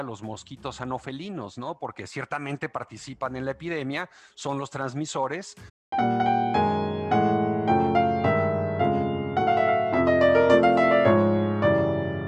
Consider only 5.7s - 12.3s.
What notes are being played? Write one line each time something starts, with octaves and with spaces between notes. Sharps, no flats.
G5
A#2 G3 F#5
F#5
G5
F#2 D#3 G#3 G#5
A2 E3 G#3 F#5
F#2 C#3 F3 A3 G5
F5
G2 D#3 G#3 E5
F2 C#3 F3 G#3 F5
A2 F#3 A3 F#5
F5
E5
F5
F2 C3 F3 E5
D#5
D5
A#4
C3 F3 A3 D5
F5
E5
D5
G#2 F3 G#3 C#5
F#2 C#3 E3 G3 D5